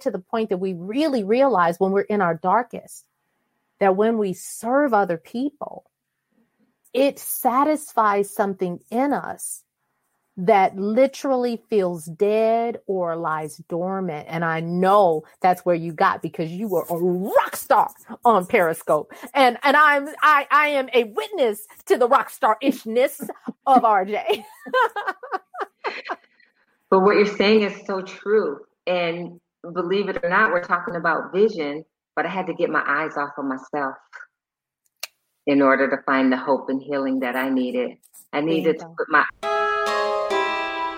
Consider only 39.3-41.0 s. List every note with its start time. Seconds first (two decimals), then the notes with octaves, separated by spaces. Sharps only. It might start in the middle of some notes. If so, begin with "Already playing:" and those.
39.43 G#4 E5
39.86 C5 C#5 D#5
40.30 E4 G4 C5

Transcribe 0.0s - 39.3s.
to the point that we really realize when we're in our darkest that when we serve other people, it satisfies something in us that literally feels dead or lies dormant. And I know that's where you got because you were a rock star on Periscope. And and I'm I I am a witness to the rock star ishness of RJ. but what you're saying is so true. And believe it or not, we're talking about vision, but I had to get my eyes off of myself in order to find the hope and healing that I needed. I needed to put my